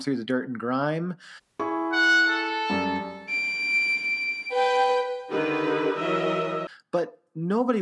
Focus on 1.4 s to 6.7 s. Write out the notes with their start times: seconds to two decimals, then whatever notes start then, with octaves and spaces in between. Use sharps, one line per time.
1.59 E4 G#4 C#6
1.93 F#5
2.28 A4
2.70 F#2 G3
3.30 D7
4.53 B4 G5
5.30 D3 D#3 D#4 G4 B4
5.98 E3 F#3 A#4 D#5 E5